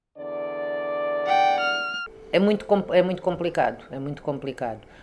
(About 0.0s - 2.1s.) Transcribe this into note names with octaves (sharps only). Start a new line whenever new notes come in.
E2 D3 D5
F#5 G5
F6